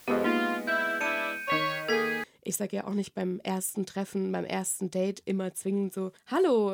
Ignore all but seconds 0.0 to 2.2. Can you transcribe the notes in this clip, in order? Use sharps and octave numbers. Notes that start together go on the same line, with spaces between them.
F2 G#3 B3 G4
A#3 D#4 F4
E4 G6
D4 E4 A5 C#7 D#7
D#3 C#5 B6 F7
D#3 A#3 G#4 A4 G#6 B6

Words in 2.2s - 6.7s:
ich sage ja auch nicht beim ersten Treffen, beim ersten Date immer zwingend so, hallo,